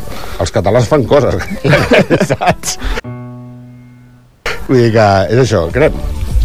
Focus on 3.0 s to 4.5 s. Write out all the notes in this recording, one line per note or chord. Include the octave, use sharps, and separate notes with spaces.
B2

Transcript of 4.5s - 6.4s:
Vull dir que és això, crem.